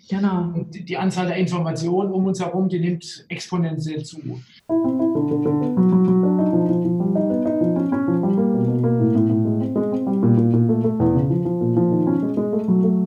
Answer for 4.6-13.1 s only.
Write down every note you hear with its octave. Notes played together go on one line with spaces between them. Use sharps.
E4
C4
E4
D3
D3
D3
B3
F#3
F#3
F#3
D4
D#4
F3
F3
F3
G3
D#4
B3
D#4
F3
C#4
C#4
F3
G3
A#3
B2
B2
A#3
A2
A2
A2
G#3
C4
G#3
C4
G3
A#2
A#2
A#2
A3
A3
E2
C#3
F3
F3
A#2
F3
D#3
C#4
G#3
G#3
A3
F#3
A3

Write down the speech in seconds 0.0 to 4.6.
Genau. Und die Anzahl der Informationen um uns herum, die nimmt exponentiell zu.